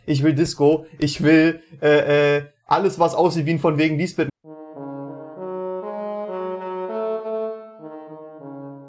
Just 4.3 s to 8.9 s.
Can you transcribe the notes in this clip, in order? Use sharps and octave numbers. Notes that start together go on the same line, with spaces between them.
D#3
C#3
D#3
F#3
G#3
F#3
F#3
A3
A3
D#3
D#3
C#3